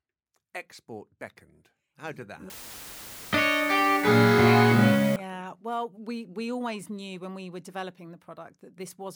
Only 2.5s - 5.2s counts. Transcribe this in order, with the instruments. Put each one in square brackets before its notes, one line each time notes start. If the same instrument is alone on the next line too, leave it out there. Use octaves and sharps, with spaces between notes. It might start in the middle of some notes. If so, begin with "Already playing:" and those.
[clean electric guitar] D4 C#5 [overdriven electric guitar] D#5
[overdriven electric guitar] G4
[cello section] A#2 F#3 [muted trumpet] G#4 [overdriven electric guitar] B4 F5
[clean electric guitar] A#2 [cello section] F4 F#4
[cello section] C#3 G#3 C#4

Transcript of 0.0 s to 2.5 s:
export beckoned. How did that happen?